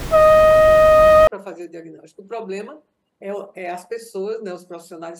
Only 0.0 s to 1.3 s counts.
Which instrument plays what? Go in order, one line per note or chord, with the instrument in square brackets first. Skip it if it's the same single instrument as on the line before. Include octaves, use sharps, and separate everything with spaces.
[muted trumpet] D#5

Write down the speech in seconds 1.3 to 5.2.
para fazer o diagnóstico. O problema é, é, as pessoas, né, os profissionais